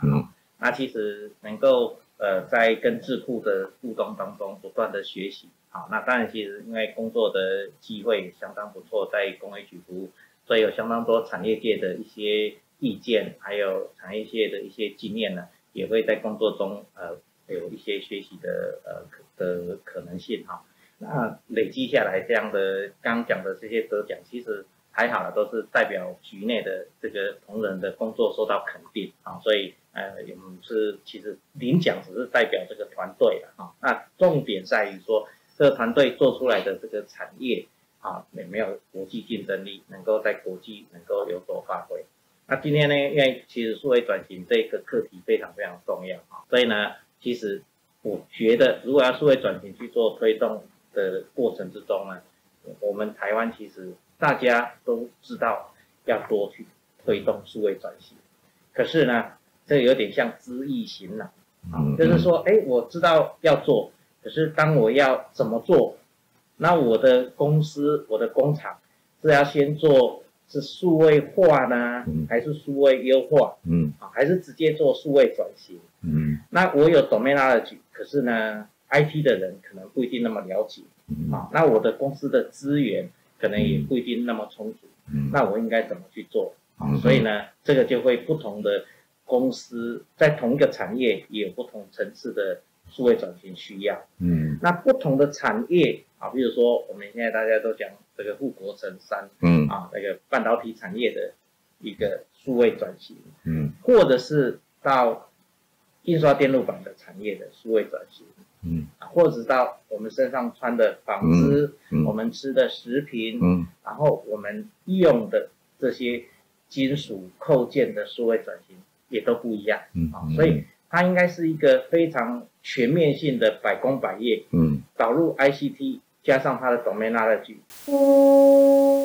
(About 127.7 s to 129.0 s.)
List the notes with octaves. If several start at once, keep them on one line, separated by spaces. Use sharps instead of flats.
C#4